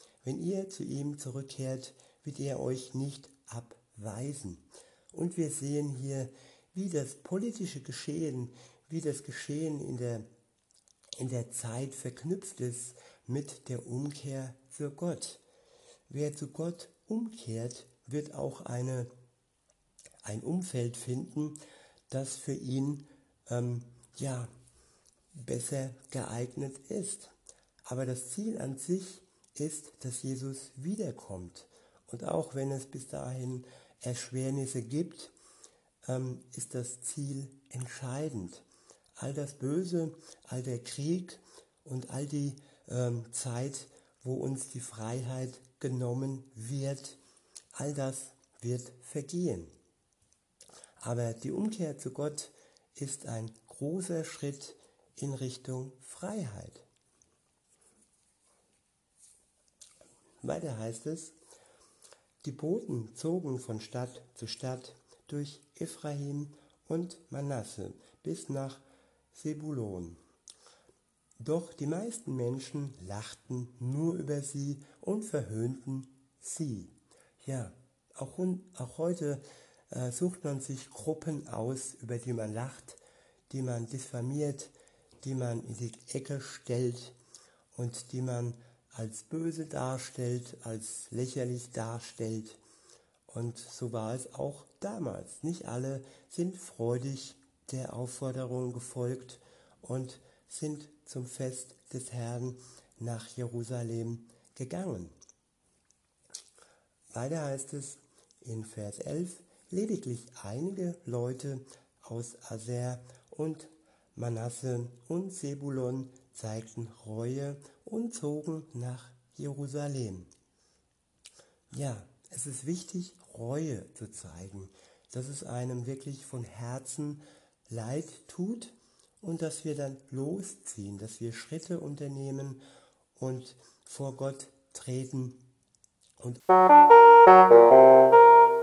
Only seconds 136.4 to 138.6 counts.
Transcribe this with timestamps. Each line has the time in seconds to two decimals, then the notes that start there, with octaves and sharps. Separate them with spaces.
136.49 F#3
136.69 D4
136.90 A#4
137.27 F#3
137.50 A#2
137.71 C3
138.12 A#4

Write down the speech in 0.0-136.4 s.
Wenn ihr zu ihm zurückkehrt, wird er euch nicht abweisen. Und wir sehen hier, wie das politische Geschehen, wie das Geschehen in der, in der Zeit verknüpft ist mit der Umkehr für Gott. Wer zu Gott umkehrt, wird auch eine ein Umfeld finden, das für ihn ähm, ja besser geeignet ist. Aber das Ziel an sich ist, dass Jesus wiederkommt. Und auch wenn es bis dahin Erschwernisse gibt, ähm, ist das Ziel entscheidend. All das Böse, all der Krieg und all die ähm, Zeit, wo uns die Freiheit genommen wird, all das wird vergehen. Aber die Umkehr zu Gott ist ein großer Schritt in Richtung Freiheit. Weiter heißt es, die Boten zogen von Stadt zu Stadt durch Ephraim und Manasse bis nach Sebulon. Doch die meisten Menschen lachten nur über sie und verhöhnten sie. Ja, auch, auch heute äh, sucht man sich Gruppen aus, über die man lacht, die man diffamiert, die man in die Ecke stellt und die man als böse darstellt, als lächerlich darstellt. Und so war es auch damals. Nicht alle sind freudig der Aufforderung gefolgt und sind zum Fest des Herrn nach Jerusalem gegangen. Weiter heißt es in Vers 11, lediglich einige Leute aus Aser und Manasse und Sebulon zeigten Reue und zogen nach Jerusalem. Ja, es ist wichtig, Reue zu zeigen, dass es einem wirklich von Herzen leid tut und dass wir dann losziehen, dass wir Schritte unternehmen und vor Gott treten und